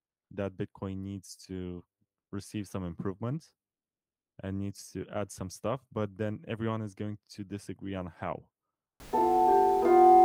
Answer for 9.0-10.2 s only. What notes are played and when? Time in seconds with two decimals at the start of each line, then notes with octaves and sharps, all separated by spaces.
9.13 B3 F4 A4
9.47 G4
9.82 B3 F4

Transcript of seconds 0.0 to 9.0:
that Bitcoin needs to receive some improvement and needs to add some stuff, but then everyone is going to disagree on how.